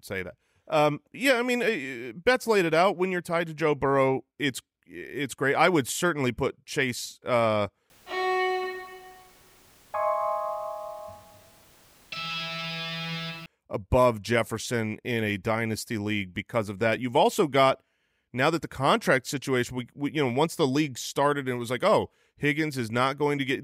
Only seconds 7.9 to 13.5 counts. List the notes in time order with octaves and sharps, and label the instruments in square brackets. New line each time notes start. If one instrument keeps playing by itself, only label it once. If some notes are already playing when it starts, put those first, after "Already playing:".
[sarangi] F#4
[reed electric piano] D#5 E5 G#5 C6 C#6 D#6
[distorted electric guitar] E3 E5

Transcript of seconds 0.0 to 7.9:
say that. Um, yeah, I mean, uh, Betz laid it out. When you're tied to Joe Burrow, it's it's great. I would certainly put Chase uh,